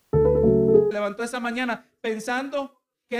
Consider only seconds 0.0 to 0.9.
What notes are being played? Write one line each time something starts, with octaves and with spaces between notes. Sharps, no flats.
D2 A4
B4
A4
C#3 F#3 A3
A4
G#4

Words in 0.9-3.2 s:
levantó esa mañana pensando que